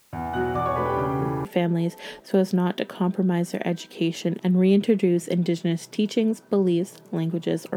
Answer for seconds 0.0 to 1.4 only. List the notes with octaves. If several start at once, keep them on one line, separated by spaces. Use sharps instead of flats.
E2
B2 F#3 F#5 F#6
E2 D5 D6
C#5 C#6
B2 A3 D4 B4 B5
G4 G5
C#3
E3 A3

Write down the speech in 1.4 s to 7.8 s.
families so as not to compromise their education and reintroduce Indigenous teachings, beliefs, languages, or